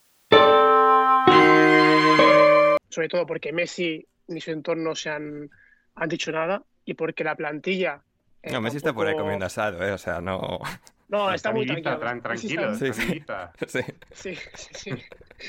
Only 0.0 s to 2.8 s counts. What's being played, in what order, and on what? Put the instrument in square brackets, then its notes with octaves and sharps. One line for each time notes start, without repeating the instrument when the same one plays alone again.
[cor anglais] C4 [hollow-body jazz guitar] A4 D5
[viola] D#3 C6 [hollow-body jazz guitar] F#4
[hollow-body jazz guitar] C#5 [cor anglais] D5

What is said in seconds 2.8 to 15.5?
sobre todo porque Messi ni su entorno se han, han dicho nada y porque la plantilla... No, Messi está por ahí comiendo asado, ¿eh? O sea, no... No, está muy tranquilo. tran- tranquilo, Sí, sí. Sí. Sí, sí, sí.